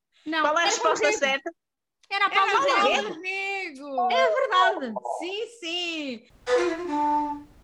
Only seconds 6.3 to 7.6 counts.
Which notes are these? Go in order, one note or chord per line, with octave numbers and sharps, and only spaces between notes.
B4
F4
E4
F4
D4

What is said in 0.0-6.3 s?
Não, Qual é a resposta Rego. certa? Era a Era Paula Rego. Rego. É verdade. Sim, sim.